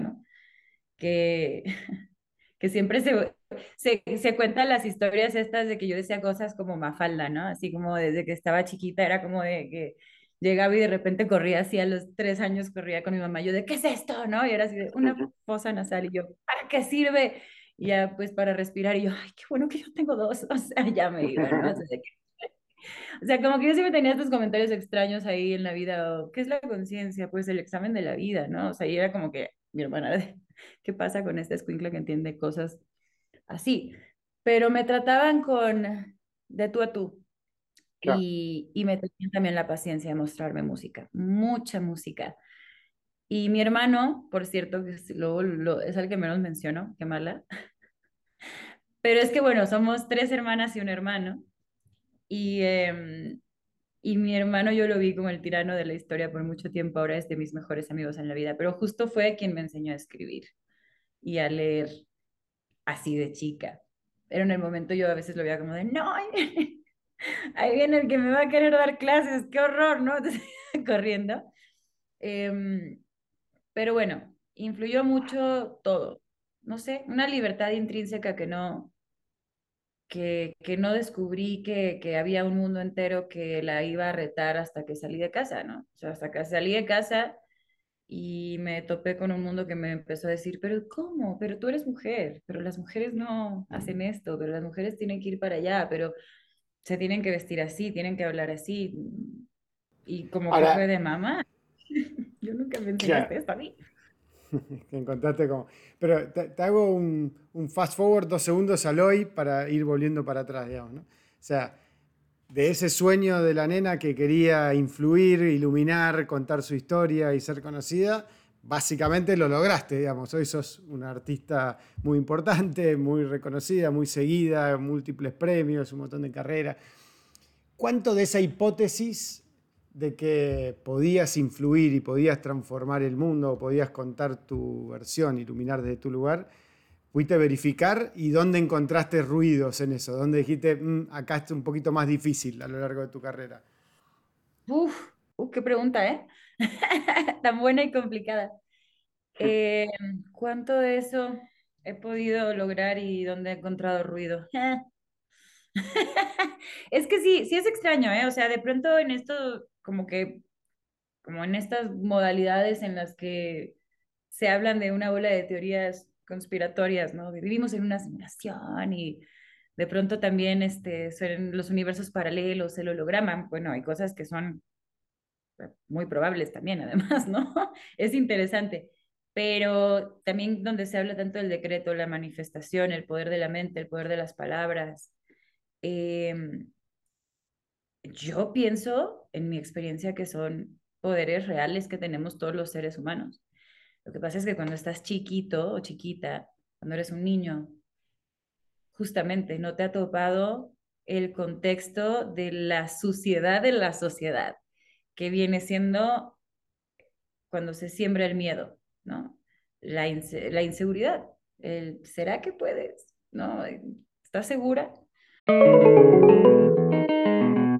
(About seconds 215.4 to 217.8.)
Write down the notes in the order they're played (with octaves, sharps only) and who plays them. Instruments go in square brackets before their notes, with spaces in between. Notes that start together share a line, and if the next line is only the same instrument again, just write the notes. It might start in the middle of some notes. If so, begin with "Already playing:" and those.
[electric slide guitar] A3 [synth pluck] D#5
[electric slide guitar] D#3 [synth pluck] C#5
[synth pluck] B4
[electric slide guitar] D#3 [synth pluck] A4
[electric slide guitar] C#3 [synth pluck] G#4
[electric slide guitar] F#2 [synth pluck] F#4
[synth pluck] G#4
[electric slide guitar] G#3 [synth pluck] A4
[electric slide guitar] B2 [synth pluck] B4
[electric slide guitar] E2
E2
D#4
D#4
G#3
B2
B2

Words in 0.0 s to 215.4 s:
¿no? Que, que siempre se, se, se cuentan las historias estas de que yo decía cosas como Mafalda, ¿no? Así como desde que estaba chiquita era como de que llegaba y de repente corría así a los tres años, corría con mi mamá, yo de, ¿qué es esto? ¿No? Y era así de una fosa nasal y yo, ¿para qué sirve? Y ya pues para respirar y yo, ay, qué bueno que yo tengo dos, o sea, ya me iba, ¿no? O sea, como que yo siempre tenía estos comentarios extraños ahí en la vida, ¿qué es la conciencia? Pues el examen de la vida, ¿no? O sea, y era como que mi hermana, ¿qué pasa con esta escuincla que entiende cosas así? Pero me trataban con de tú a tú, y, y, me tenían también la paciencia de mostrarme música, mucha música. Y mi hermano, por cierto, que es, lo, es el que menos menciono, qué mala. Pero es que bueno, somos tres hermanas y un hermano. Y, em, y mi hermano yo lo vi como el tirano de la historia por mucho tiempo, ahora es de mis mejores amigos en la vida, pero justo fue quien me enseñó a escribir y a leer así de chica. Pero en el momento yo a veces lo veía como de, no, ahí viene el que me va a querer dar clases, qué horror, ¿no? Corriendo. Em, pero bueno, influyó mucho todo. No sé, una libertad intrínseca que no, que, que no descubrí que, que, había un mundo entero que la iba a retar hasta que salí de casa, ¿no? O sea, hasta que salí de casa y me topé con un mundo que me empezó a decir, pero ¿cómo? Pero tú eres mujer, pero las mujeres no hacen esto, pero las mujeres tienen que ir para allá, pero se tienen que vestir así, tienen que hablar así. Y como que fue de mamá, yo nunca me enseñaste esto a mí. que encontraste como... Pero te, hago un, un, fast forward dos segundos al hoy para ir volviendo para atrás, digamos, ¿no? O sea, de ese sueño de la nena que quería influir, iluminar, contar su historia y ser conocida, básicamente lo lograste, digamos. Hoy sos una artista muy importante, muy reconocida, muy seguida, múltiples premios, un montón de carreras. ¿Cuánto de esa hipótesis de que podías influir y podías transformar el mundo, o podías contar tu versión, iluminar desde tu lugar, fuiste verificar y dónde encontraste ruidos en eso? ¿Dónde dijiste, mm, acá es un poquito más difícil a lo largo de tu carrera? Uf, qué pregunta, ¿eh? Tan buena y complicada. Eh, ¿Cuánto de eso he podido lograr y dónde he encontrado ruido? es que sí, sí es extraño, ¿eh? O sea, de pronto en esto, como que, como en estas modalidades en las que se hablan de una ola de teorías conspiratorias, ¿no? Vivimos en una simulación y de pronto también este, son los universos paralelos, el holograma, bueno, hay cosas que son muy probables también, además, ¿no? Es interesante, pero también donde se habla tanto del decreto, la manifestación, el poder de la mente, el poder de las palabras. Em, yo pienso, en mi experiencia, que son poderes reales que tenemos todos los seres humanos. Lo que pasa es que cuando estás chiquito o chiquita, cuando eres un niño, justamente no te ha topado el contexto de la suciedad de la sociedad que viene siendo cuando se siembra el miedo, ¿no? La, la inseguridad, el ¿será que puedes? ¿No? ¿Estás segura?